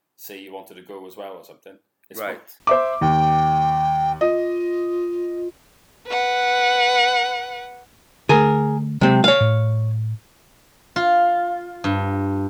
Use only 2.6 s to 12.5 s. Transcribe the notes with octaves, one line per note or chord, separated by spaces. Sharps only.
C5 E5 D6
D#2 G5
F4 D#5
B4 F#5
D3 A3 G#4 A#4
C3 F#3 G#3 C4
C#5 F5
A2
F4
G2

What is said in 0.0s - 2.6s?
say he wanted to go as well or something. It's right.